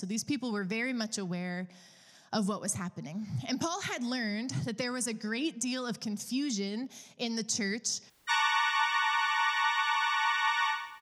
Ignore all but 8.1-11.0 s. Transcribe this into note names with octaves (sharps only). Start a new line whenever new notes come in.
A5 A#5 C#6 D6 F#6 A#6